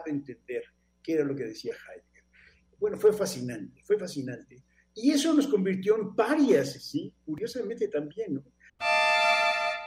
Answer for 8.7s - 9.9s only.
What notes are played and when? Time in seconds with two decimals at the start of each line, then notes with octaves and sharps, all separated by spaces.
8.82 D#5 F5 A5 D6 E6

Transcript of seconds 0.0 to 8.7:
de entender qué era lo que decía Heidegger. Bueno, fue fascinante, fue fascinante. Y eso nos convirtió en parias, ¿sí? Curiosamente también, ¿no?